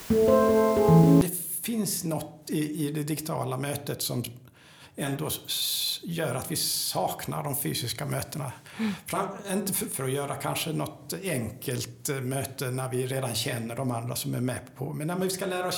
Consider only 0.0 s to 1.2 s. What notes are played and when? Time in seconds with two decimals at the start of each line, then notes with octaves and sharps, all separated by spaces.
0.10 A3
0.28 C5
0.49 A4
0.77 G#4
0.88 E3
1.03 C#4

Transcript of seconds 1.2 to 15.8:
det finns något i, i det digitala mötet som ändå gör att vi saknar de fysiska mötena. Mm. Fram, inte för, för, att göra kanske något enkelt eh, möte när vi redan känner de andra som är med på, men när vi ska lära oss